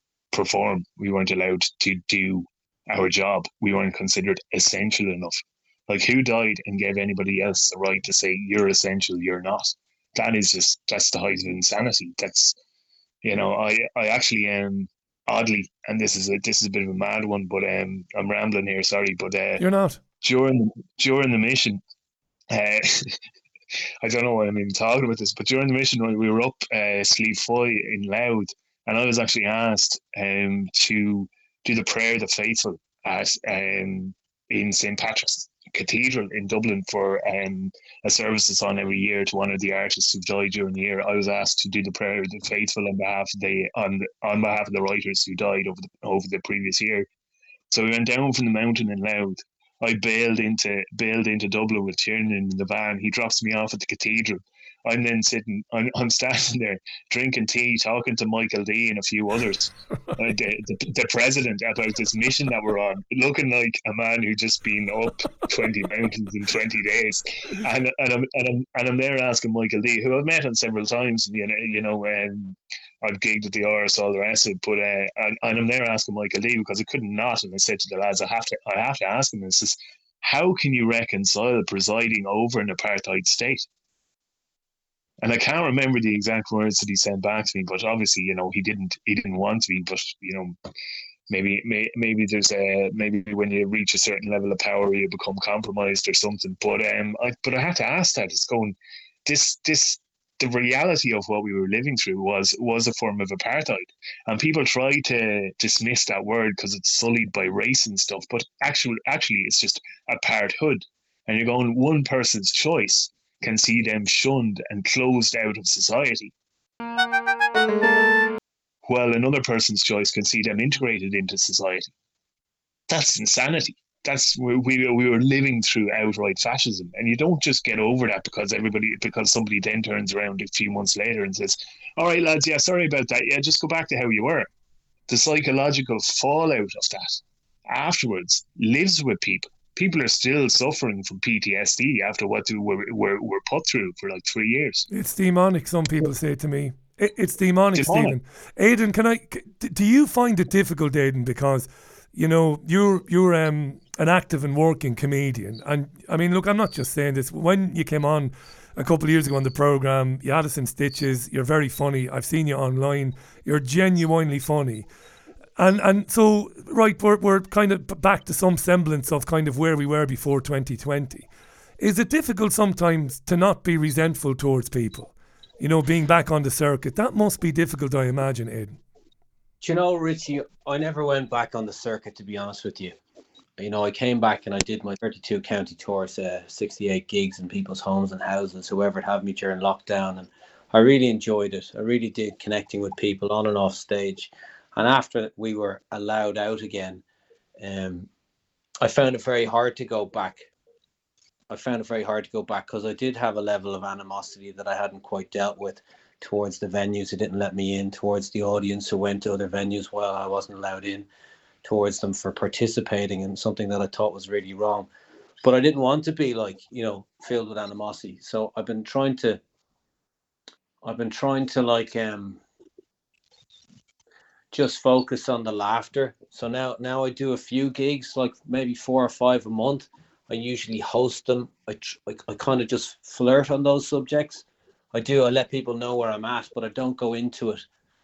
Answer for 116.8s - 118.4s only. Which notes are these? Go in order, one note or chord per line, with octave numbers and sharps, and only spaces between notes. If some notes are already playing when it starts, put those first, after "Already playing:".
Already playing: A#3
F#5
G5
G5
G#5
A3 F#5
G#3
A#3 A5
A3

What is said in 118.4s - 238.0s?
while another person's choice can see them integrated into society. That's insanity. That's we we were living through outright fascism, and you don't just get over that because everybody because somebody then turns around a few months later and says, "All right, lads, yeah, sorry about that. Yeah, just go back to how you were." The psychological fallout of that afterwards lives with people people are still suffering from PTSD after what were, were, were put through for like three years. It's demonic, some people say to me. It, it's demonic, demonic, Stephen. Aidan, can I? Do you find it difficult, Aidan, because you know you're you're um, an active and working comedian, and I mean, look, I'm not just saying this. When you came on a couple of years ago on the program, you had us in stitches. You're very funny. I've seen you online. You're genuinely funny. And and so right, we're we're kind of back to some semblance of kind of where we were before 2020. Is it difficult sometimes to not be resentful towards people? You know, being back on the circuit, that must be difficult, I imagine, Aidan. Do you know, Richie, I never went back on the circuit, to be honest with you. You know, I came back and I did my 32 county tours, uh, 68 gigs in people's homes and houses, whoever had me during lockdown. And I really enjoyed it. I really did connecting with people on and off stage. And after we were allowed out again, um, I found it very hard to go back. I found it very hard to go back because I did have a level of animosity that I hadn't quite dealt with towards the venues who didn't let me in, towards the audience who went to other venues while I wasn't allowed in, towards them for participating in something that I thought was really wrong. But I didn't want to be like, you know, filled with animosity. So I've been trying to I've been trying to like um just focus on the laughter. So now now I do a few gigs, like maybe four or five a month. I usually host them. I I, I kind of just flirt on those subjects. I do. I let people know where I'm at, but I don't go into it.